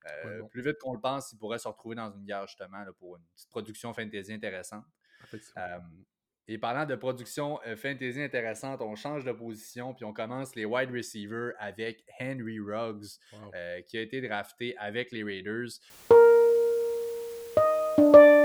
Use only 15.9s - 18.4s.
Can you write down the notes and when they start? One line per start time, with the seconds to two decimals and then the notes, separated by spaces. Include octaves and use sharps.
16.11 A#4
17.57 D#5
17.98 D4
18.14 D5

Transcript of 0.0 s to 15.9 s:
plus vite qu'on le pense, il pourrait se retrouver dans une guerre justement pour une petite production fantasy intéressante. Et parlant de production euh, fantasy intéressante, on change de position puis on commence les wide receivers avec Henry Ruggs, euh, qui a été drafté avec les Raiders.